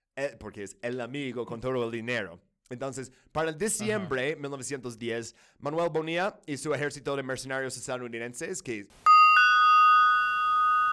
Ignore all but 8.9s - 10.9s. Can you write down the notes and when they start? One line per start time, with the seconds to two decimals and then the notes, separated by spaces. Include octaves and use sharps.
9.06 D#6
9.37 F#6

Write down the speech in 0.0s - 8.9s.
eh, porque es el amigo con todo el dinero. Entonces, para el diciembre de 1910, Manuel Bonilla y su ejército de mercenarios estadounidenses, que